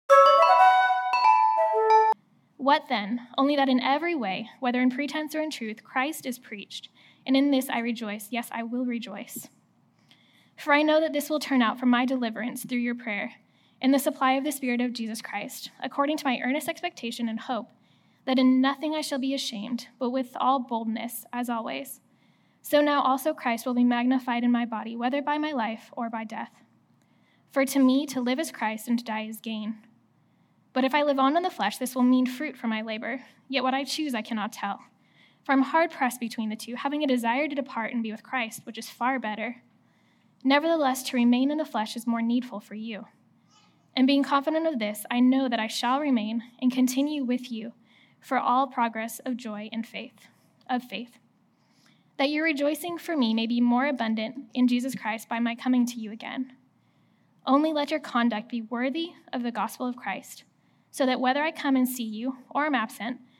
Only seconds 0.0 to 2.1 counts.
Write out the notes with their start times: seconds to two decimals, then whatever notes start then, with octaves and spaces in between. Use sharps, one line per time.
0.10 C#5 E6
0.26 D5 C#6
0.38 E5
0.42 B5
0.48 F#5
0.59 F#5
1.13 B5
1.24 A5
1.57 E5
1.74 A4
1.90 A5